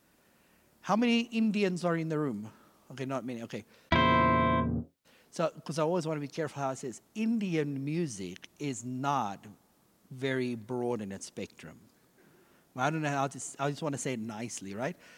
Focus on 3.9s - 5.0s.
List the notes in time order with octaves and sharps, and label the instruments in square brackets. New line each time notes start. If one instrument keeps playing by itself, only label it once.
[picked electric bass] E2 A#2 C#3 [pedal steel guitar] E4 C5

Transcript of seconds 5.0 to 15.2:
So, because I always want to be careful how it says, Indian music is not very broad in its spectrum. I don't know how to, I just want to say it nicely, right?